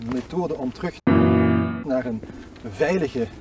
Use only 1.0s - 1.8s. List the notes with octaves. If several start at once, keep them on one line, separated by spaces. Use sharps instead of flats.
F#2 A#2 E3